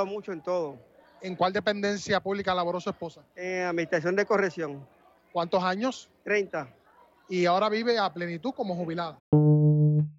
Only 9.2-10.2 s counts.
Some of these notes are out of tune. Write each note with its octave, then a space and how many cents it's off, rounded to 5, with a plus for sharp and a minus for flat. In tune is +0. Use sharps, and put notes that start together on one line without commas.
D3 +40